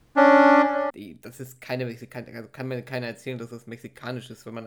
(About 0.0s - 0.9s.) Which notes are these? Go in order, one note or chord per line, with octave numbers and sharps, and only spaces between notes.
C#4 D4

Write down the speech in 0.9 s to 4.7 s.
das ist keine mexikanische, also kann mir keiner erzählen, dass das mexikanisch ist, wenn man